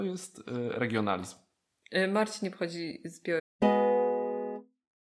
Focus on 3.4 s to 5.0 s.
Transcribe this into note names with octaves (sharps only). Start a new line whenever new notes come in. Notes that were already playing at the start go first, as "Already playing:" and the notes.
G#3 B3 F#4 B4 D#5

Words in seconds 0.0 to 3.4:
jest y, regionalizm. Y, Marcin nie pochodzi z,